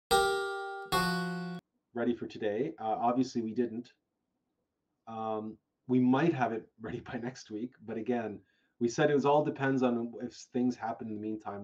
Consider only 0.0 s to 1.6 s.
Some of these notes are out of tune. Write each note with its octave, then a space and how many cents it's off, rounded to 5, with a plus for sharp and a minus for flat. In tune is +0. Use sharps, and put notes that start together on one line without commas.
G4 +0 A#4 +10
F3 +0 F#4 +0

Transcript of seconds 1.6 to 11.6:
ready for today. Uh, obviously, we didn't. Um, we might have it ready by next week, but again, we said it was all depends on if things happen in the meantime.